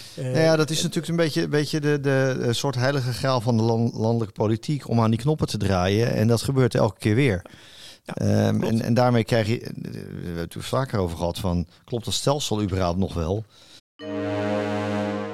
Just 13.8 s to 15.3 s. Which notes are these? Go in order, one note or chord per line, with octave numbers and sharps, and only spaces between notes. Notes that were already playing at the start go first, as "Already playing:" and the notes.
G#2 D4 A#4 D#5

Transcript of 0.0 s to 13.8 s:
Eh, Nou ja, dat is natuurlijk een beetje, een beetje de, de, soort heilige graal van de lan- landelijke politiek om aan die knoppen te draaien. En dat gebeurt elke keer weer. Ja, Ehm, en, en daarmee krijg je, eh, we hebben het er vaker over gehad, van klopt dat stelsel überhaupt nog wel?